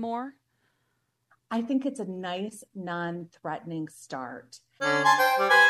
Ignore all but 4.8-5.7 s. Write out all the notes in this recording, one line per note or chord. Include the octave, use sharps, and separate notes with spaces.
D3 C#4
G#5 A5 C6
C5 G5
G3
B4 C5 G#5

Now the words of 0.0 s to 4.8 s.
more? I think it's a nice, non threatening start.